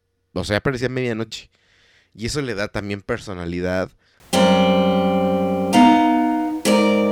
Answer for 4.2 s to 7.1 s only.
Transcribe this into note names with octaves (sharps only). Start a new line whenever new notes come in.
F#2 G3 C4
B3 D#4 F5 A#5
G#2 A#4 D5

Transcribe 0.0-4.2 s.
o sea, parecía medianoche. Y eso le da también personalidad